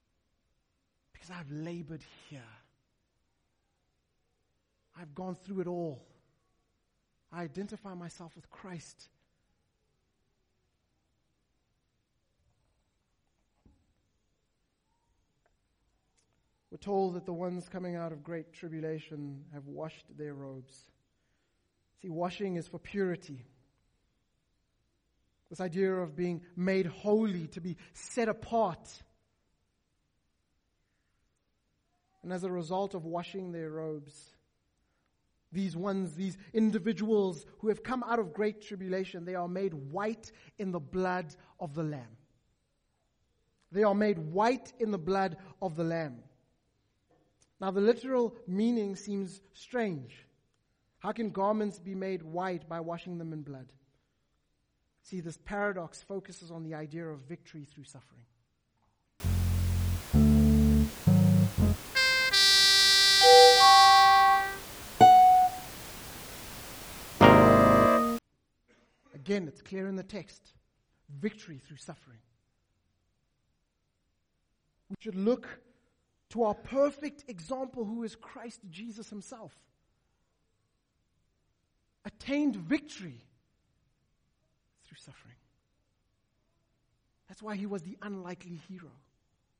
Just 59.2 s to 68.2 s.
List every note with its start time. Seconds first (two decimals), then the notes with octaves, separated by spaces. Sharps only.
59.24 F1
60.13 D2 D3 A3
61.07 G#2 D#3 F#3
61.58 F1 A2 G#3
61.95 C5
62.32 G4
63.21 B4 G5
63.57 G5 C#6
65.01 F#5
67.21 G#1 C3 A#3 E4 A#4 C5 D5 D#5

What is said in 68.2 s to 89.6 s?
Again, it's clear in the text victory through suffering. We should look to our perfect example, who is Christ Jesus Himself. Attained victory through suffering. That's why he was the unlikely hero.